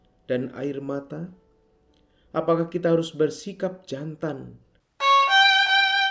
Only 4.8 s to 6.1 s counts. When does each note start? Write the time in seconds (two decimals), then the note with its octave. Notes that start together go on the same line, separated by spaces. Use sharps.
5.01 C#5
5.29 G5
5.68 G5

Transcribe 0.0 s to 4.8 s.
dan air mata? Apakah kita harus bersikap jantan